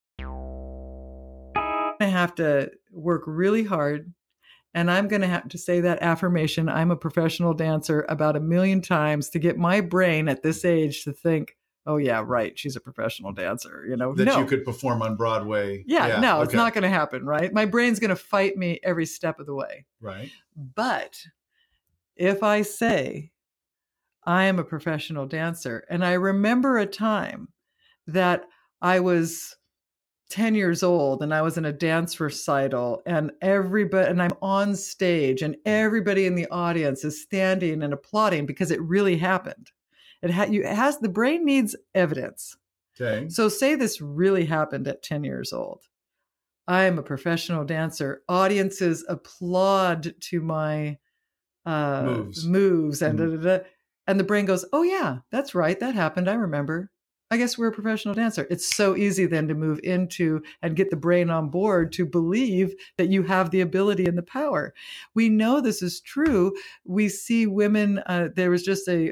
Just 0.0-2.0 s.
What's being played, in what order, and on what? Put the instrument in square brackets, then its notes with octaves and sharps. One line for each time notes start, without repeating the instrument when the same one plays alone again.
[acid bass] C2
[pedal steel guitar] D#4 E4 G#4